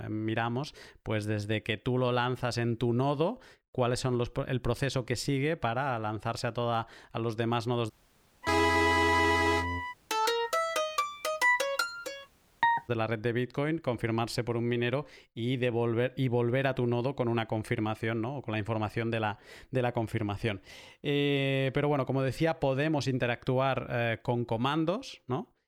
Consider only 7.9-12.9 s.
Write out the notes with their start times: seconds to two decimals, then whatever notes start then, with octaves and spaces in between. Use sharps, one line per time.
8.47 F2 E4 G#4 B5
10.11 A4
10.27 A#4
10.53 E5
10.76 D#5
10.98 D6
11.25 D#5
11.42 B5
11.60 C#5
11.79 F6
12.06 C#5
12.63 A#5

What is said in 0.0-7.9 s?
Miramos, pues desde que tú lo lanzas en tu nodo, cuáles son los, el proceso que sigue para lanzarse a toda a los demás nodos